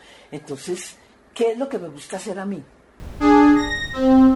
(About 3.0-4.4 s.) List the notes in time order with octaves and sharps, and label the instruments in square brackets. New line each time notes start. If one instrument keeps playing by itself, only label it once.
[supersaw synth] D4 G#4
A#6
C4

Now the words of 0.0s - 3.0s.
Entonces, ¿qué es lo que me gusta hacer a mí?